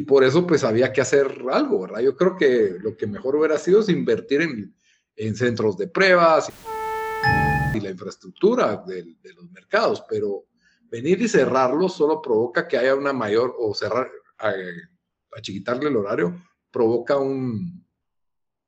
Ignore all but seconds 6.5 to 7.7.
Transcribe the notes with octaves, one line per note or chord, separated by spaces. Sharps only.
A4
F1 C2 D3 G#5 A6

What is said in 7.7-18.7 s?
y la infraestructura de, los mercados, pero venir y cerrarlos solo provoca que haya una mayor, o cerrar, a, chiquitarle el horario, provoca un,